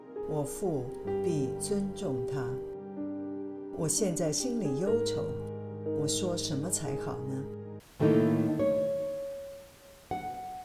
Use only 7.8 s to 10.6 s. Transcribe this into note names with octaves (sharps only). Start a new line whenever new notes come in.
A2 D#3 A3 A#3 D#4 E4
C#5
F#5